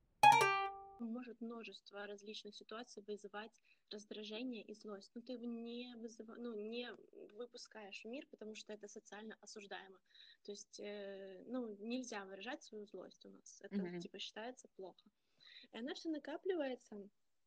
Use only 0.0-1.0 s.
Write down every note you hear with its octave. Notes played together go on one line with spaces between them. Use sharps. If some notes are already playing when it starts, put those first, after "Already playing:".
G#5
A#4
G4